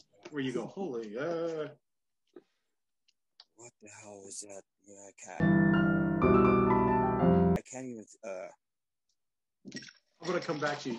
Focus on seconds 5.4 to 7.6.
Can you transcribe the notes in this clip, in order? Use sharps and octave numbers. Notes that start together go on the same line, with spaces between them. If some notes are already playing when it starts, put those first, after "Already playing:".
Already playing: G1 G2 E3 A6
F6
C2 B2 G3 D6
E6
D6
A5
B5
A5
G5
F2 C3 G3 F5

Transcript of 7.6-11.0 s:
I can't even. Uh, I'm going to come back to you.